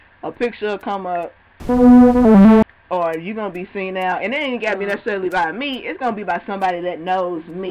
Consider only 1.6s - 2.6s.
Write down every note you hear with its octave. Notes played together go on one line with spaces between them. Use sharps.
B3
B3
A3
G3
A3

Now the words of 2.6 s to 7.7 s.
or you're gonna be seen out and it ain't gotta be necessarily by me, it's gonna be by somebody that knows me.